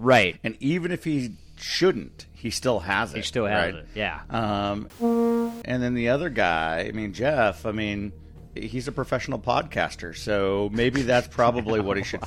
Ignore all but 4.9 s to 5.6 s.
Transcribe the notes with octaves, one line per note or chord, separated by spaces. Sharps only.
A#3